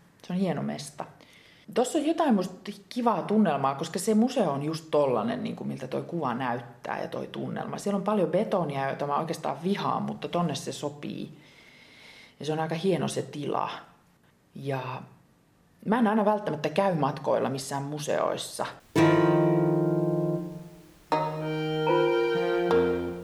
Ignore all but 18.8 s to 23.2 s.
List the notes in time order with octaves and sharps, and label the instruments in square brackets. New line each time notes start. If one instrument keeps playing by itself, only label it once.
[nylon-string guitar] D#3 F3 D#4 E4 A4
[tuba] D#3 [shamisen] F#3 D#4
[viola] A#4 G5
[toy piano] F4 C5 A#5
[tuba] F3
[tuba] F2 [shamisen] A#3